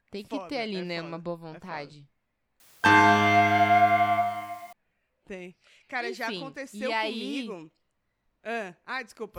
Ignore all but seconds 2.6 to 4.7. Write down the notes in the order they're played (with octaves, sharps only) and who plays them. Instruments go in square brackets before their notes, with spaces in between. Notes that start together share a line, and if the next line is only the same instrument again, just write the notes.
[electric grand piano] G#2 A5 G6 [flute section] F5